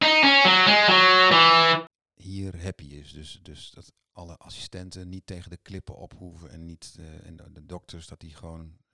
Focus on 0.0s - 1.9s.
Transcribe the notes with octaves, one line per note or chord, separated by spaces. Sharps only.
D#4
C#4
F#3
G#3
F#3
E3